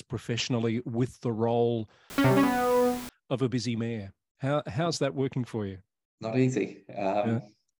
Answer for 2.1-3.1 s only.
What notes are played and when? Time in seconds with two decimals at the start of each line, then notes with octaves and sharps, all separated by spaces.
2.18 C#4
2.24 C3
2.30 G3
2.37 C#4
2.43 B3